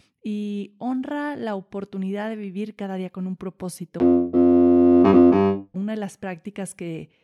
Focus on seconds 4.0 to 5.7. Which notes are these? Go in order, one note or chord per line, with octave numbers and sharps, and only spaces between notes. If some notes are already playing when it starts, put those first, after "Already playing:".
Already playing: F2
F2
G2
F2
G2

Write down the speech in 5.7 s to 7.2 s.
Una de las prácticas que